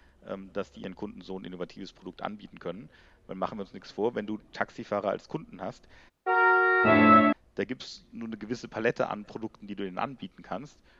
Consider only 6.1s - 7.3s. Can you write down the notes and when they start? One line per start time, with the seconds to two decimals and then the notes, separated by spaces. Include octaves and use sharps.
6.27 F#4 A#4
6.85 F2 A2 D4 C#5 E5 E6